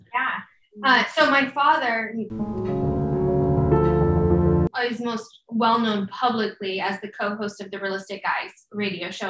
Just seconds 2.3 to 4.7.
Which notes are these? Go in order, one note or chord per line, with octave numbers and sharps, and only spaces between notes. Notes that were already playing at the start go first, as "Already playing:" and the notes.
Already playing: A2
G#3
F#3
C#3
D2
D2
F#3
C#3
D2
D2
F3 A4
D3
F2
F2
F3
D3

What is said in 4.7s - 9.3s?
is most well known publicly as the co-host of the Real Estate Guys radio show,